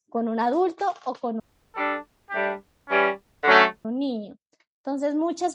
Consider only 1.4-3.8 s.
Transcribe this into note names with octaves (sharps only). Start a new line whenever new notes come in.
G3 D4 A4
A2 G3 D4 G4
E3 G3 C#4
D3 F#3 A3 C#4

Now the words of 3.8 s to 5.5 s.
un niño? Entonces, muchas